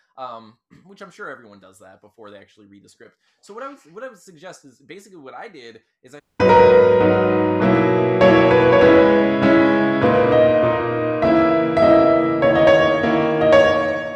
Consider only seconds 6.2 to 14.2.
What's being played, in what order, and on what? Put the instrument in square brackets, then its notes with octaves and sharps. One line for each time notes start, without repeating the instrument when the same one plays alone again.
[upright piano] G#2 F#3 B3 D#4 [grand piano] B4
[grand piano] A#4
B4
[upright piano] G#2 F#3 B3 D#4
B2 F#3 A#3 E4
[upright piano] B2 F#3 A#3 E4 [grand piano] C#5
[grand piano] B4
C#5
[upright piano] C#3 G#3 C#4 E4 [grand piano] B4
[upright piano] C#3 G#3 C#4 E4
[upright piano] A#2 A#3 D#4 [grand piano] B4
[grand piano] D#5
[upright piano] A#2 A#3 D#4
[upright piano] C#3 E3 A#3 E4 [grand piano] E5
[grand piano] E5
[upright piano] C#3 E3 A#3 E4 [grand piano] D#5
[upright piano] D#3 A#3 E4 [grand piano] C#5
[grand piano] D#5
C#5
[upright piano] D#3 A#3 E4
[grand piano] D#5
C#5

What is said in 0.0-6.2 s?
Um which i'm sure everyone does that before they actually read the script. So what i would what i would suggest is basically what i did is i